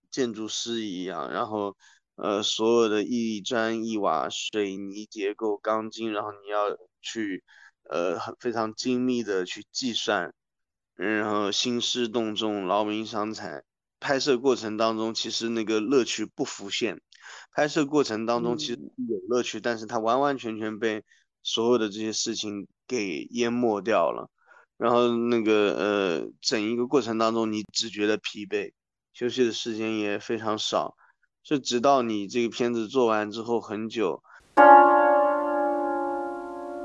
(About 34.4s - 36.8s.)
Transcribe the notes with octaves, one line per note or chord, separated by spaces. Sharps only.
C#4 D4 F4 C#5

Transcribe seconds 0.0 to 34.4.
建筑师一样，然后，呃，所有的一砖一瓦、水泥结构、钢筋，然后你要去，呃，很非常精密的去计算，然后兴师动众、劳民伤财。拍摄过程当中，其实那个乐趣不浮现。拍摄过程当中其实有乐趣，但是它完完全全被所有的这些事情给淹没掉了。然后那个，呃，整一个过程当中，你只觉得疲惫。休息的时间也非常少，就直到你这个片子做完之后很久，